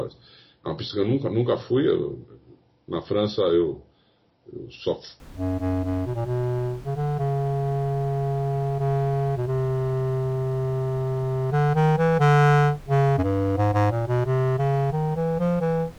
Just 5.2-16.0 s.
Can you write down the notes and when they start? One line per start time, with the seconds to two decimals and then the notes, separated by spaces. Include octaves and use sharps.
5.37 F#2
5.60 F#2
5.84 F#2
6.06 B2
6.15 A#2
6.26 B2
6.86 C#3
6.96 D3
7.19 C#3
8.80 C#3
9.37 B2
9.47 C3
11.52 D3
11.75 D#3
11.98 E3
12.20 D3
12.88 C#3
13.18 F#2
13.23 G2
13.57 G#2
13.74 G#2
13.91 A#2
14.08 B2
14.25 C3
14.59 C#3
14.93 D#3
15.17 E3
15.39 F3
15.61 E3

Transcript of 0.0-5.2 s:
horas. É uma pista que eu nunca, nunca fui. Eu, na França eu, eu só,